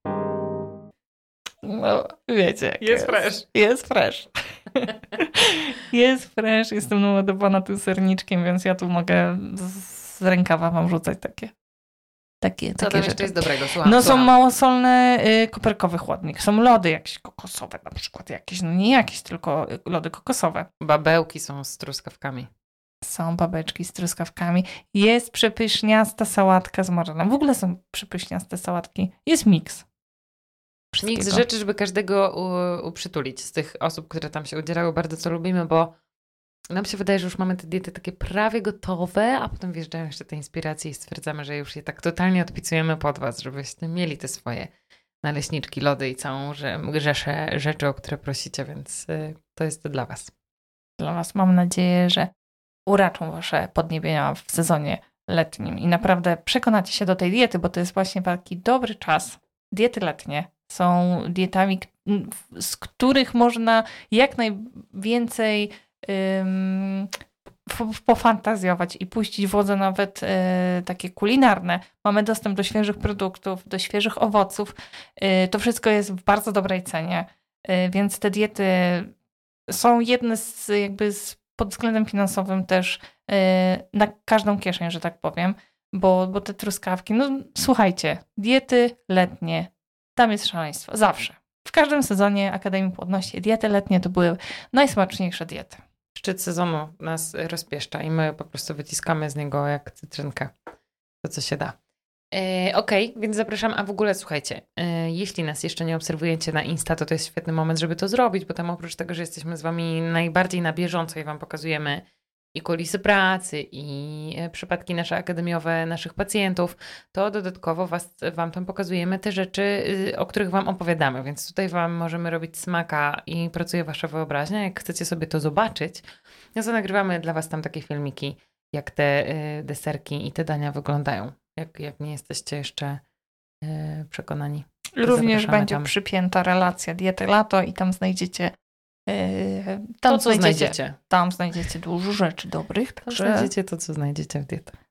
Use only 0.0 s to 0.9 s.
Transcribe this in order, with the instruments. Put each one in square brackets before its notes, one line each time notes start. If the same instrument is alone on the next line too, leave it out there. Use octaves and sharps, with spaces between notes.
[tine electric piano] G2 D#3 G#3 C4 D#4 G4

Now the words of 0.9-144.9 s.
No, wiecie. Jest, jest fresh. Jest fresh. jest fresh. Jestem naładowana tym serniczkiem, więc ja tu mogę z rękawa wam rzucać takie. Takie, Co takie rzeczy. jest dobrego? Słucham, no słucham. są małosolne y, koperkowy chłodnik. Są lody jakieś kokosowe na przykład. Jakieś, no nie jakieś, tylko lody kokosowe. Babełki są z truskawkami. Są babeczki z truskawkami. Jest przepyszniasta sałatka z marzynem. W ogóle są przepyszniaste sałatki. Jest miks. Miks rzeczy, żeby każdego uprzytulić z tych osób, które tam się udzielały. Bardzo co lubimy, bo nam się wydaje, że już mamy te diety takie prawie gotowe, a potem wjeżdżają jeszcze te inspiracje i stwierdzamy, że już je tak totalnie odpisujemy pod was, żebyście mieli te swoje naleśniczki, lody i całą rzeszę rzeczy, o które prosicie, więc y, to jest dla was. Dla was mam nadzieję, że uraczą wasze podniebienia w sezonie letnim i naprawdę przekonacie się do tej diety, bo to jest właśnie taki dobry czas. Diety letnie są dietami, z których można jak najwięcej pofantazjować i puścić wodze nawet y, takie kulinarne. Mamy dostęp do świeżych produktów, do świeżych owoców. Y, to wszystko jest w bardzo dobrej cenie, y, więc te diety są jedne z jakby z, pod względem finansowym też na każdą kieszeń, że tak powiem, bo, bo te truskawki, no słuchajcie, diety letnie, tam jest szaleństwo, zawsze. W każdym sezonie Akademii Płodności diety letnie to były najsmaczniejsze diety szczyt sezonu nas rozpieszcza i my po prostu wyciskamy z niego jak cytrynkę. To, co się da. E, Okej, okay, więc zapraszam. A w ogóle słuchajcie, e, jeśli nas jeszcze nie obserwujecie na Insta, to to jest świetny moment, żeby to zrobić, bo tam oprócz tego, że jesteśmy z Wami najbardziej na bieżąco i Wam pokazujemy i kulisy pracy, i e, przypadki nasze akademiowe naszych pacjentów, to dodatkowo was, Wam tam pokazujemy te rzeczy, y, o których Wam opowiadamy, więc tutaj Wam możemy robić smaka i pracuje Wasza wyobraźnia. Jak chcecie sobie to zobaczyć, no to nagrywamy dla Was tam takie filmiki, jak te y, deserki i te dania wyglądają, jak, jak nie jesteście jeszcze y, przekonani. Również będzie tam. przypięta relacja diety lato i tam znajdziecie tam to, co znajdziecie, znajdziecie. Tam znajdziecie dużo rzeczy dobrych. Także... Znajdziecie to, co znajdziecie w dietę.